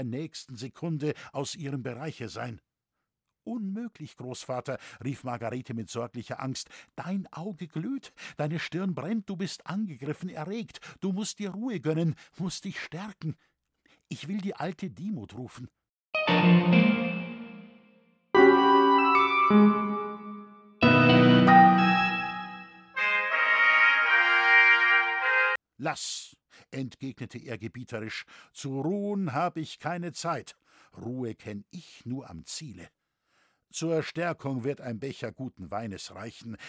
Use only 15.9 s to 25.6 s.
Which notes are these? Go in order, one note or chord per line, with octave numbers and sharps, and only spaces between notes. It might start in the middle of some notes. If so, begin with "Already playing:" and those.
D#5
F3 D4 A#4 B4 C#5 A5
F3 C5
G#3 A#3 C5
C#4 F#4 G4 B5
E6
D6 C#7
G#3
B2 D#3 B3 E5
F#3 E4 F#5
G5 D#6 A#6
G#5 E6
G#3 C5
C4 C#4 A#4 C#5 D#5
A#3 F4 A#4 G5
G#4 A#4 C5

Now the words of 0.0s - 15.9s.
nächsten Sekunde aus ihrem Bereiche sein. Unmöglich, Großvater, rief Margarete mit sorglicher Angst. Dein Auge glüht, deine Stirn brennt, du bist angegriffen, erregt, du musst dir Ruhe gönnen, musst dich stärken. Ich will die alte Dimut rufen.